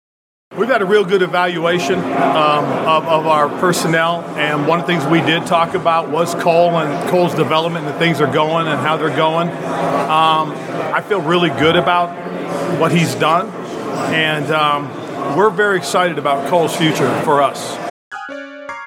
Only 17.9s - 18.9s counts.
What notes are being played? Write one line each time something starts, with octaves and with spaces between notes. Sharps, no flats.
G5 G#5 D#6 F6 F#6 G#6
C#4 C#5 D5
A#5 C#6 D6 F6 G#6 C7